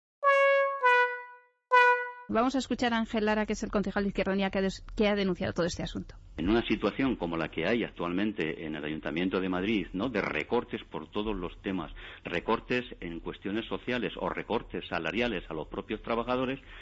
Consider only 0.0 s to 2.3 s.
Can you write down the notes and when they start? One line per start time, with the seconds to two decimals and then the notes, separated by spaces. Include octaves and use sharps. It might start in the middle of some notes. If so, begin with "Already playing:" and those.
0.23 C#5
0.82 B4
1.72 B4